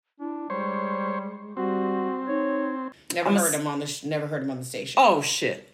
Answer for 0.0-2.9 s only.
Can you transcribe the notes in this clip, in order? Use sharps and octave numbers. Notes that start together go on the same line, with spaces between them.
D4 E4
G3 G#3 C5 C#5
G3 C4 F#4
D#4 C#5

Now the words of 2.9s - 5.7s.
Never I'm heard him on the sh- never heard him on the station. Oh shit.